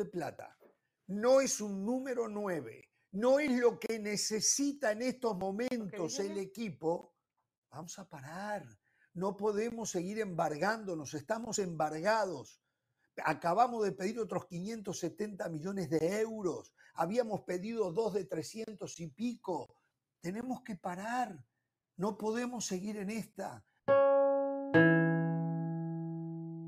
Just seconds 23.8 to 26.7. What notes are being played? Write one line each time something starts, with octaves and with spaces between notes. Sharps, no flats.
C#4
E3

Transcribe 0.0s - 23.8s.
de plata, no es un número 9, no es lo que necesita en estos momentos el equipo, vamos a parar. No podemos seguir embargándonos, estamos embargados. Acabamos de pedir otros 570 millones de euros, habíamos pedido dos de 300 y pico. Tenemos que parar, no podemos seguir en esta.